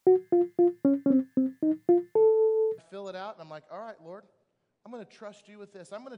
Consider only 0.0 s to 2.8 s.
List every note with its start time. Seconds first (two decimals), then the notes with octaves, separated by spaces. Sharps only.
0.07 F#4
0.32 F4
0.59 F4
0.85 C#4
1.06 C#4
1.10 C4
1.37 C4
1.63 D#4
1.89 F4
2.15 A4